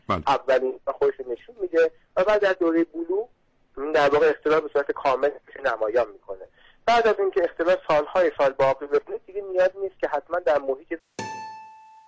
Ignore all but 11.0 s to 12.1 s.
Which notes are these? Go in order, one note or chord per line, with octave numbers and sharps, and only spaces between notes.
A5